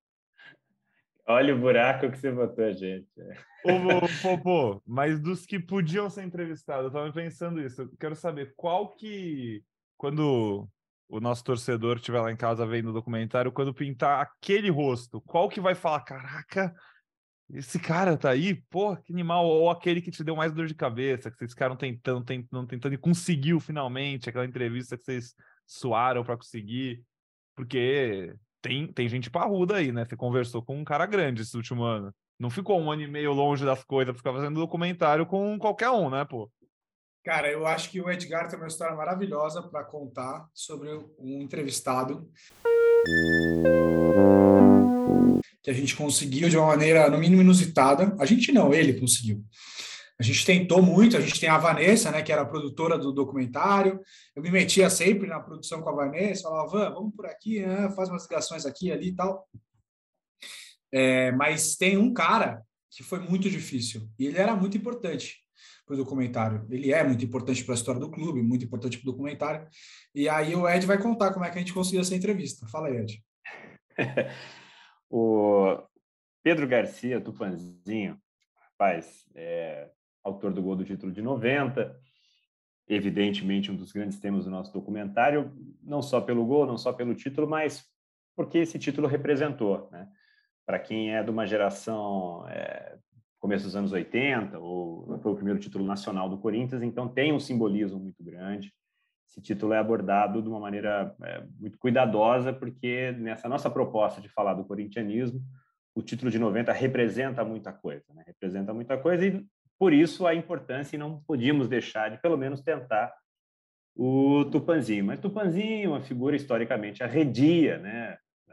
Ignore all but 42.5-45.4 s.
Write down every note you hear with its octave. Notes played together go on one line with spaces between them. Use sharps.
A#4
E2 A6
C5
G2
B3
F#1